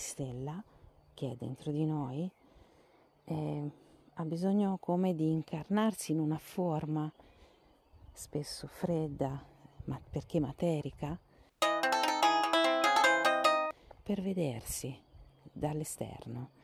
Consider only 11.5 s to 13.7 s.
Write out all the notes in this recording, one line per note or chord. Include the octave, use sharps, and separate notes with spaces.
E3 D#5
C4
A4
D#4 A4
E3 G#4
E3
E4
C4
C#3 G#4
A4
E3 C5
C4 D#5
D#4 D#5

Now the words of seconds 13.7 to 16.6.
per vedersi dall'esterno